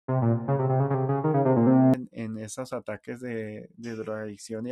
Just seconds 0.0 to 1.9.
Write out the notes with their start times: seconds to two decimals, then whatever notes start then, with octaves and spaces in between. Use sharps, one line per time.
0.08 C3
0.22 A#2
0.48 C#3
0.59 C3
0.69 C3
0.80 C#3
0.90 C#3
0.94 C3
1.09 C#3
1.24 D#3
1.34 C#3
1.45 C3
1.56 A#2
1.67 C3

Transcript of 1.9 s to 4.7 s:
en, esos ataques de, drogadicción y